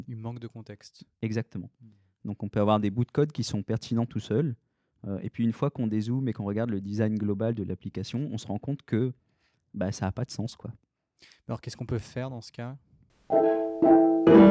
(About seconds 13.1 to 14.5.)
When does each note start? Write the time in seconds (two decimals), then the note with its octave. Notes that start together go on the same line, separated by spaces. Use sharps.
13.30 E4 A4 E5 G5
13.82 E4 A4 E5 G5
14.27 E3
14.34 G3 A3 G4 D5